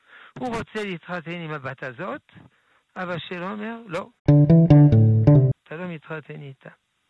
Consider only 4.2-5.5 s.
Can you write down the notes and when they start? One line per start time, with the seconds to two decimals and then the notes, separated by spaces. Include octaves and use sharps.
4.28 D3
4.50 E3
4.70 D3
4.92 A2
5.27 D3
5.35 C3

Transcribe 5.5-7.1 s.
אתה לא מתחתן איתה.